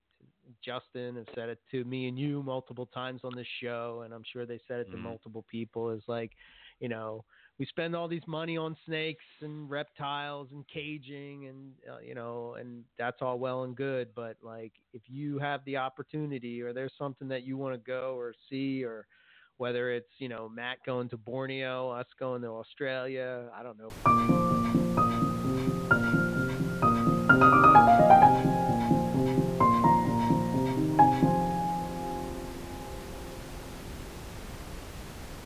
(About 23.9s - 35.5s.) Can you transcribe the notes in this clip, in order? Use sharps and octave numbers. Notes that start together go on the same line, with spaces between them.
A#2 D6
F3
A#2
F3
A#2 D#6
F3
C3
F3
A#2 F6
F3
C3
F3
A#2 D#6
F3
C3 F6
D#6
D#3 D6
D#6
A#2 G#5
F5
F3 D#5
G5
C3 G#5
F3
A#2
F3
C3
F3
A#2 C6
F3 A#5
A#2
F3
C3
D#3
C3 G#5
F3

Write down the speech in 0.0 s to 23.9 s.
Justin has said it to me and you multiple times on this show, and I'm sure they said it to Mhm. multiple people. Is like, you know, we spend all these money on snakes and reptiles and caging, and uh, you know, and that's all well and good. But like, if you have the opportunity, or there's something that you want to go or see, or whether it's you know Matt going to Borneo, us going to Australia, I don't know